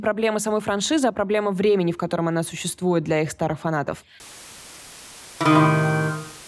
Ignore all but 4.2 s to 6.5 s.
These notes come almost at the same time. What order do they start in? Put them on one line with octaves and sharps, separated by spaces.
E3 D#3 C3 A2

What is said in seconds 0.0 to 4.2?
проблема самой франшизы, а проблема времени, в котором она существует для их старых фанатов.